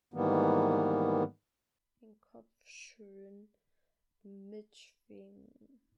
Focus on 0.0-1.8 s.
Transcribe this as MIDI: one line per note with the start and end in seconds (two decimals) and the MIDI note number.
0.14 1.23 44
0.14 1.23 51
0.14 1.23 52
0.14 1.23 55
0.14 1.23 58
0.14 1.23 59